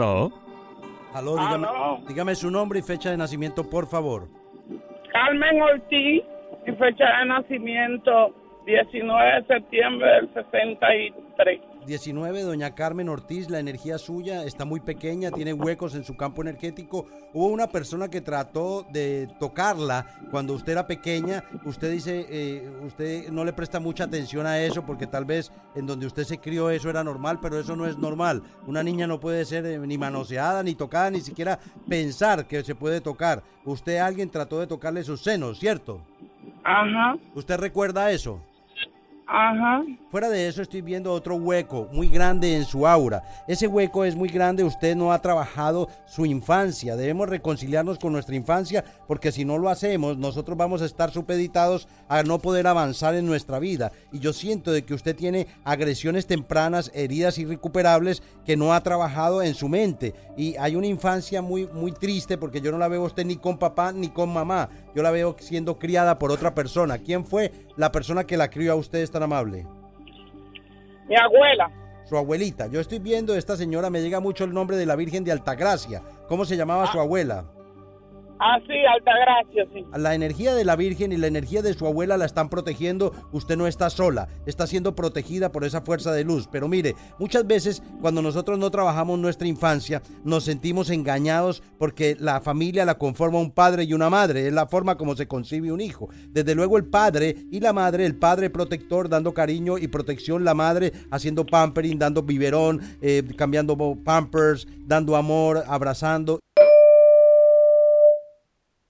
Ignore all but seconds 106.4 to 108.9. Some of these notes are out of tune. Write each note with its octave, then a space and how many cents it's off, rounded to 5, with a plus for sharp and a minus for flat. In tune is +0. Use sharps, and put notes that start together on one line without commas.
D5 +20